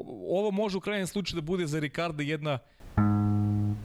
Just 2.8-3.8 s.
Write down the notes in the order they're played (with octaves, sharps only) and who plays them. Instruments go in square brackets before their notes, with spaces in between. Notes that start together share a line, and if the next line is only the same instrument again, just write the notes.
[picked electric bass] G#2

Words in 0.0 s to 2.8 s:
Ovo može u krajnjem slučaju da bude za Ricarda jedna